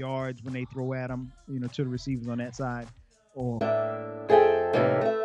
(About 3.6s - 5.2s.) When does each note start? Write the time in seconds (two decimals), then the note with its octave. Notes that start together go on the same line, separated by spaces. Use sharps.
3.61 A2 A#3 D4 E5
4.29 F2 G#4 A4 E5 G5
4.73 A2 C3 E3 A3 A#3 D#4
5.01 A3 E5